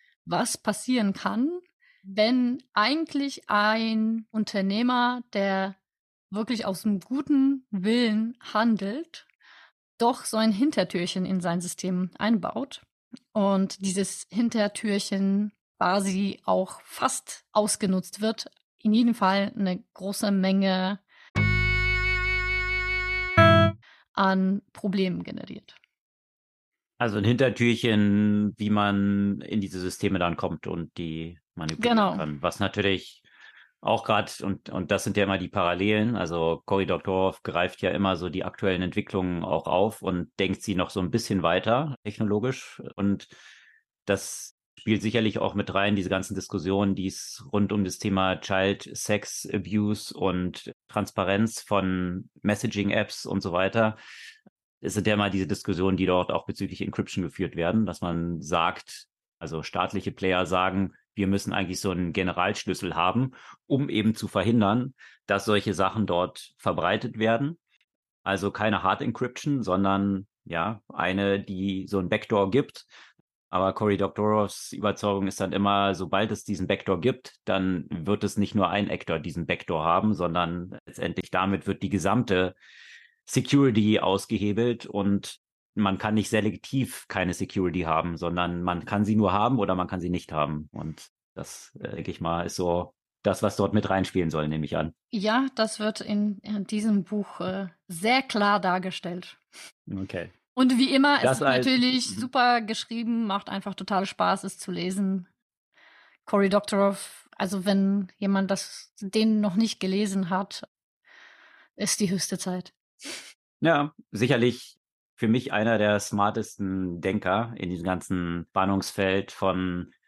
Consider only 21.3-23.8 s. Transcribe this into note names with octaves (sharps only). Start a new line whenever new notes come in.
G#1 F#4
G2 A#2 D#3 E4